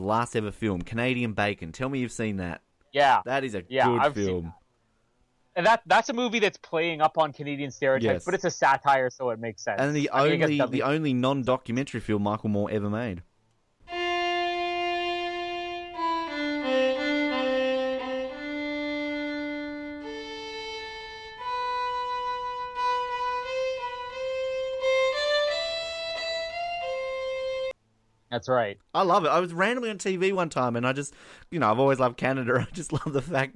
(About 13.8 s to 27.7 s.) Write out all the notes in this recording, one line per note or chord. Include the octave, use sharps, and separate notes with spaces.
F4
E4
D4
C4
D4
C4
C4
D4
A4
B4
B4
B4
C5
B4
C5
C5
D5
E5
E5
F5
C5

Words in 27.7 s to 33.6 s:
that's right. I love it. I was randomly on TV one time, and I just, you know, I've always loved Canada. I just love the fact